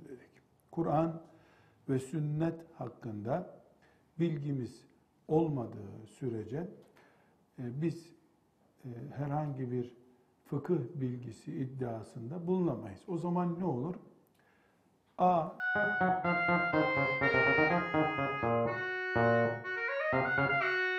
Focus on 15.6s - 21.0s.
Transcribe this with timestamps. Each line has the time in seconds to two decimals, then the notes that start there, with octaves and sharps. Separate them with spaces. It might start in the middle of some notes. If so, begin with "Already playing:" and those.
Already playing: F#5
15.75 G#3
16.01 F#3
16.24 F3 F5
16.48 F3
16.72 D#3 C5
16.97 C#3
17.21 C#3 A#4
17.34 C3
17.46 C#3
17.58 D#3
17.70 F3 G#4
17.94 D#3
18.18 C#3
18.43 A#2
18.67 F#4
19.16 A#2
19.64 F#4
19.77 A#4
19.89 C#5
20.01 D#5
20.13 C3 F5
20.25 F#5
20.38 C#3 F5
20.49 F5
20.62 F#4